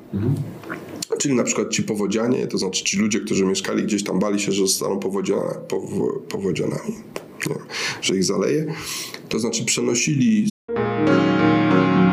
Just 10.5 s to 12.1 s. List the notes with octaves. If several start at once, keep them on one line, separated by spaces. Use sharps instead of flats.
A#3
A#2 G#3
D#3
C#3 F#3 C#4
A#2 D#3
D#3 F#3 C#4
F#3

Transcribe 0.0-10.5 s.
Mhm. Czyli na przykład ci powodzianie, to znaczy ci ludzie, którzy mieszkali gdzieś tam, bali się, że zostaną powodziana, powodzianami, nie, że ich zaleje. To znaczy przenosili